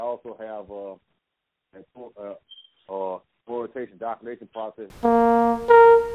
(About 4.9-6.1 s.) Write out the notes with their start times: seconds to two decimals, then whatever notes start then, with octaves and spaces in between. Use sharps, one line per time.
5.04 A#3
5.69 A#4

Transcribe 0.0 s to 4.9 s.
also have uh, uh, uh, orientation documentation process